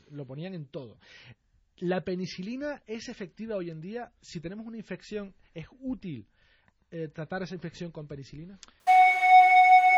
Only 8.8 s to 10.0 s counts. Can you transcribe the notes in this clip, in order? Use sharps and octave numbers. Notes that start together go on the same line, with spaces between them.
F#5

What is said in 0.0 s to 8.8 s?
Lo ponían en todo. ¿La penicilina es efectiva hoy en día? Si tenemos una infección, ¿es útil eh, tratar esa infección con penicilina?